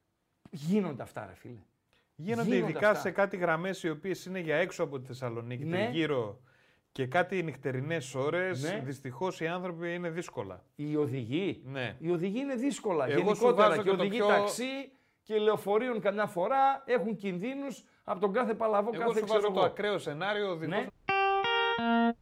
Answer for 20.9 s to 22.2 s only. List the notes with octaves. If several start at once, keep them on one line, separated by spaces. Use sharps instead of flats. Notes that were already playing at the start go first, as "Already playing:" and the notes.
G4
A#4
A#3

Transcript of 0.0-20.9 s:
Γίνονται αυτά, ρε φίλε. Γίνονται, γίνονται ειδικά αυτά. σε κάτι γραμμές οι οποίες είναι για έξω από τη Θεσσαλονίκη, Ναι. γύρω και κάτι νυχτερινές ώρες. Ναι. Δυστυχώς οι άνθρωποι είναι δύσκολα. Οι οδηγοί. Ναι. Οι οδηγοί είναι δύσκολα. Εγώ σου Γενικότερα βάζω και και το οδηγοί πιο- ταξί και λεωφορείων καμιά φορά έχουν κινδύνους από τον κάθε παλαβό, Εγώ κάθε σου ξέρω βάζω το εγώ. ακραίο σενάριο, ο οδηγός Ναι.